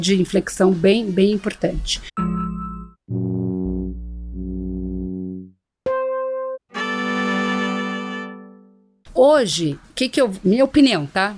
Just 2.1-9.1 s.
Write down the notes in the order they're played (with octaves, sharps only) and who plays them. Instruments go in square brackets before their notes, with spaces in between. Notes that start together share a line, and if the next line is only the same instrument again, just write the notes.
[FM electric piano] A1 F3 G#3 E6
[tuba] F#2 [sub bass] A#2
[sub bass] A#1
[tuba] F#2
[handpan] C5
[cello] G3 B3 [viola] A4 D5